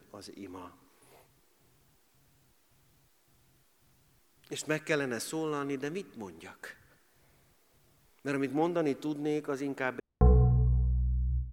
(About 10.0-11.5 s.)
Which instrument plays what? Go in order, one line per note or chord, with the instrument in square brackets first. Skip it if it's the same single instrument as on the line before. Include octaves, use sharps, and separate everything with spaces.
[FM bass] B1